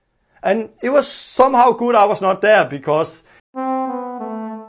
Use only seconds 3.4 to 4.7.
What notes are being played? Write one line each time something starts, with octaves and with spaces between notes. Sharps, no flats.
C4
B3
A3